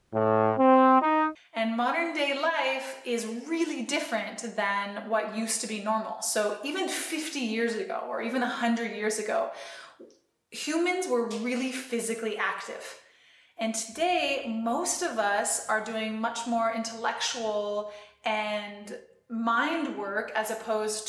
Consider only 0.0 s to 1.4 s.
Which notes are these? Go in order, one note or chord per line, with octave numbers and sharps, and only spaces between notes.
A2
C4
D#4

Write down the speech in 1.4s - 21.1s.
And modern day life is really different than what used to be normal. So even 50 years ago, or even 100 years ago, humans were really physically active. And today, most of us are doing much more intellectual and mind work as opposed